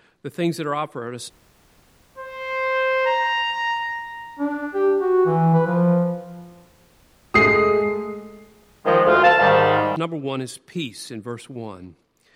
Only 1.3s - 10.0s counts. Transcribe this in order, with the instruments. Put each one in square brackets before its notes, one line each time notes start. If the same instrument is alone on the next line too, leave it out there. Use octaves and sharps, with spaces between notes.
[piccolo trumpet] C5
A#5
[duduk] D4
G4
F#4
E3
B4
F3
[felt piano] G#3 A3 [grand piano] D#6 C7
[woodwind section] D#3 F3 G#3
D2 F4
F5 A5
G#2 D#3 G3